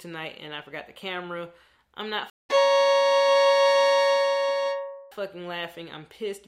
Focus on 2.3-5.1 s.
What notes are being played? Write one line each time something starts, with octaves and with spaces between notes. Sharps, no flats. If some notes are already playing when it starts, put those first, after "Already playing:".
C#5 A#5